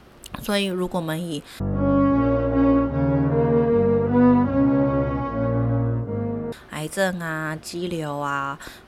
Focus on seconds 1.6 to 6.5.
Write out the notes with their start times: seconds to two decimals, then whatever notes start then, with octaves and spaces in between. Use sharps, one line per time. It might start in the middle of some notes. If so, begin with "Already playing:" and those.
Already playing: G1 G2
1.75 C#4
2.13 A#1 A#2
2.53 C#4
2.92 D#2 C#3 C#4
3.31 A#3
3.71 G1 G2
4.09 B3
4.48 C#2 B2 C#4
5.27 A#1 A#2
6.06 G#1 G#2 A#3